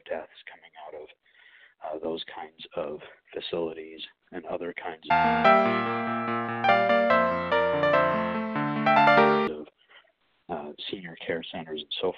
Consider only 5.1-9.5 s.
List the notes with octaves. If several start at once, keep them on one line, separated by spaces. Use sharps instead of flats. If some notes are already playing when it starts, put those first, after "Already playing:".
Already playing: E2 F5 A5
A#3
G3 E5 G5
A#2
A#3
A#2
A#2
A#2
G5
G3 D5 F5
A#3 D5 F5
F2 C5 E5
F2
F2 A#4 D5
D3
D5
F2 C5 E5
A3
A3
D3
A3
E5 G5
D3 F5 A5
D5 F5
A3 G4 A#4